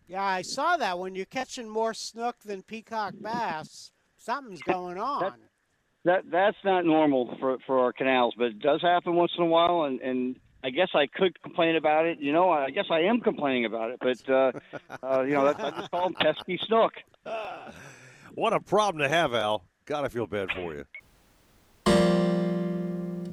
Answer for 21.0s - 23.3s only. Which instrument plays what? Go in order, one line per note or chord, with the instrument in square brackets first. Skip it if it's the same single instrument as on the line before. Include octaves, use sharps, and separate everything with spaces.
[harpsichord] F3 G3 A#3 C4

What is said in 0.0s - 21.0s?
Yeah, I saw that when you're catching more snook than peacock bass, something's going on. That that's not normal for for our canals, but it does happen once in a while, and and I guess I could complain about it. You know, I guess I am complaining about it, but uh, uh, you know, that's, I just call them pesky snook. What a problem to have, Al. God, I feel bad for you.